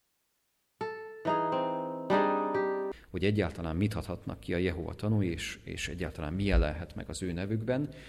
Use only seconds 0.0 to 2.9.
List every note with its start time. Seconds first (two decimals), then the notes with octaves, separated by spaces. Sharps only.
0.81 A4
1.25 E3 D#4 G#4
1.52 C4
2.10 G3 D4 D#4 G#4
2.54 G4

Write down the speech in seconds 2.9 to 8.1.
hogy egyáltalán mit adhatnak ki a Jehova tanúi, és, és egyáltalán mi jelenhet meg az ő nevükben.